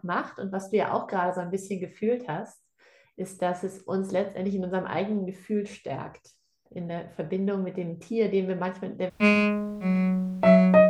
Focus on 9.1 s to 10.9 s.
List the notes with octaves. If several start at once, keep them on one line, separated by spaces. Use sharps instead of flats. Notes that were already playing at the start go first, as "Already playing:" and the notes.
G#3
F#3
F#3 E5
D#5